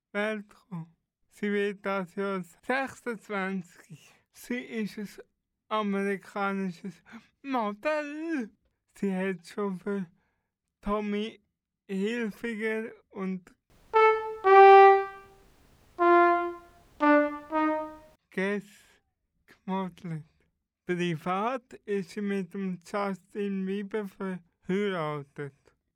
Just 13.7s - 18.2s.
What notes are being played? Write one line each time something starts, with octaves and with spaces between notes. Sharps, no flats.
A4
G4
F4
D4
D#4